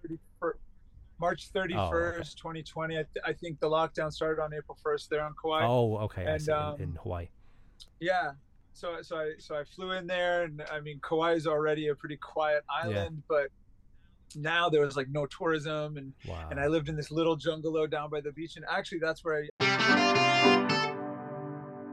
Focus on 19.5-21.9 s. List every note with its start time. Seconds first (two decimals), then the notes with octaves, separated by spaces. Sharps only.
19.61 C3 G3
19.79 A3
19.87 G3 B3 D4
19.97 F4
20.15 C3 F4
20.42 G3 B3 D4
20.69 D3 A4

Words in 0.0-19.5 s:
31st March 31st, 2020. I, th- I think the lockdown started on April 1st there on Kauai. Oh, okay. I And. In- um, in, Hawaii. Yeah. So so I so I flew in there, and I mean Kauai is already a pretty quiet island, but now there was like no tourism, and Wow. and I lived in this little jungalow down by the beach, and actually that's where